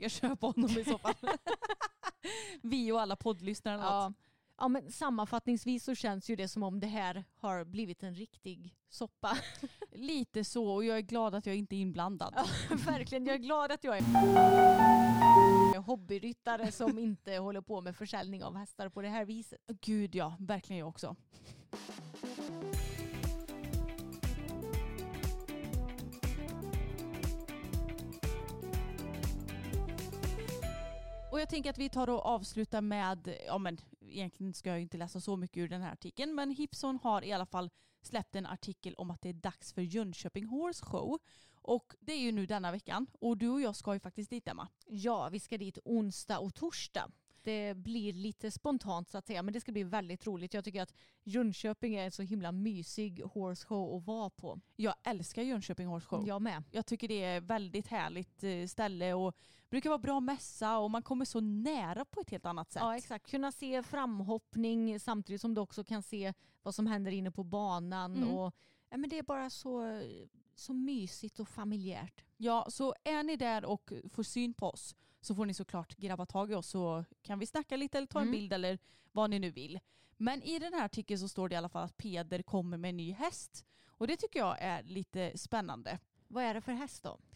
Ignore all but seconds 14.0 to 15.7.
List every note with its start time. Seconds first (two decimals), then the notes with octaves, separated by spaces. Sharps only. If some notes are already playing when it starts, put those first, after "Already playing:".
Already playing: A#2
14.15 G5
14.22 G3
14.36 F#5
14.51 G3
14.58 F#5
14.79 A#2 A5
15.07 A#2
15.21 A#5
15.35 G3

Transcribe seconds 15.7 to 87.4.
är hobbyryttare som inte håller på med försäljning av hästar på det här viset. Gud ja, verkligen jag också. Och jag tänker att vi tar och avslutar med, ja men egentligen ska jag inte läsa så mycket ur den här artikeln, men Hipson har i alla fall släppt en artikel om att det är dags för Jönköping Horse Show. Och det är ju nu denna veckan och du och jag ska ju faktiskt dit Emma. Ja, vi ska dit onsdag och torsdag. Det blir lite spontant så att säga, men det ska bli väldigt roligt. Jag tycker att Jönköping är en så himla mysig horse show att vara på. Jag älskar Jönköping Horse Show. Jag med. Jag tycker det är väldigt härligt eh, ställe och brukar vara bra mässa och man kommer så nära på ett helt annat sätt. Ja, exakt. Kunna se framhoppning samtidigt som du också kan se vad som händer inne på banan Mm. och Ja, men det är bara så, så mysigt och familjärt. Ja, så är ni där och får syn på oss så får ni såklart grabba tag i oss så kan vi snacka lite eller ta en Mm. bild eller vad ni nu vill. Men i den här artikeln så står det i alla fall att Peder kommer med en ny häst. Och det tycker jag är lite spännande. Vad är det för häst då?